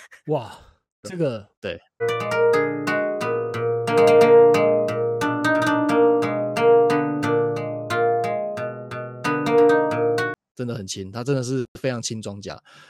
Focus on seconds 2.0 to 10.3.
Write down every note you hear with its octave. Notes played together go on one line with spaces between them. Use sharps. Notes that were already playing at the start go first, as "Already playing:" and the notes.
Already playing: A#2 B4
D5
G#3
A#4
D3 G#4
G#3 F#4
A#2 B3
A#2
D3 A#3
G#3
A#3
D3 A#3
A#2 G#3
A#2
B2 D4
D#4
B2
D4 D#4
B2 A#3
B2 G#3
D3 A#3
D3 B3
A#2 D4
G#3
A#2 F4
G#3
B2
B2
D3 B3
A#3
D3
D#4
A#2
F#4